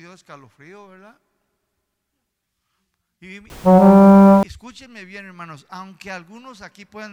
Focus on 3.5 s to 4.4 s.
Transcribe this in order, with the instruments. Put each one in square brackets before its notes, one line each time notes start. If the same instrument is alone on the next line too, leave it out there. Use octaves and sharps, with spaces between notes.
[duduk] F#3
G3